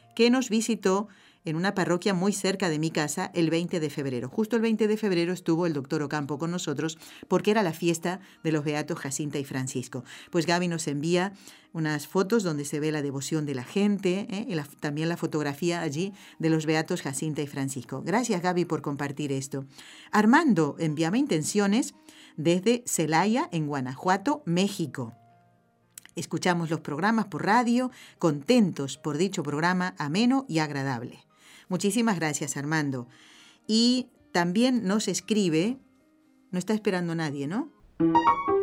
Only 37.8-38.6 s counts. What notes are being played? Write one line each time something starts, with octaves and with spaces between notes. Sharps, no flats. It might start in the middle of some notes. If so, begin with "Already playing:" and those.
E3
A#5
C#6
G4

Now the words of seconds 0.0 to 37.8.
que nos visitó en una parroquia muy cerca de mi casa el 20 de febrero. Justo el 20 de febrero estuvo el doctor Ocampo con nosotros porque era la fiesta de los beatos Jacinta y Francisco. Pues Gaby nos envía unas fotos donde se ve la devoción de la gente ¿eh? y también la fotografía allí de los beatos Jacinta y Francisco. Gracias Gaby por compartir esto. Armando enviaba intenciones desde Celaya, en Guanajuato, México. Escuchamos los programas por radio, contentos por dicho programa ameno y agradable. Muchísimas gracias, Armando. Y también nos escribe, no está esperando nadie, ¿no?